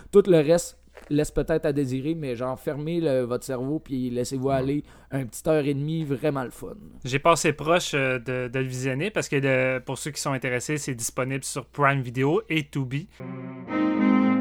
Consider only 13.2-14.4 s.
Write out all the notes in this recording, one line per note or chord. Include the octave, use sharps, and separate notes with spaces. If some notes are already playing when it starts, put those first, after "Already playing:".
Already playing: C3 F#3
A#2 G#3 C4 D#4
G#3 C4